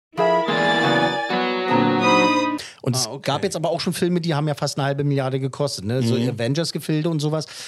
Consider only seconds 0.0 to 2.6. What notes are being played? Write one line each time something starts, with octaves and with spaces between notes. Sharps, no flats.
F3 E4 G#4 A#4 E5 B5
E2 E3 G#3 A#3 D5 G#5 A6
C#3 F#3 B3
F#3 G3 B3 F#4
A#2 D3 B3 C4 G#4 A5 A#5
D4 D#4 C5 B5 D#6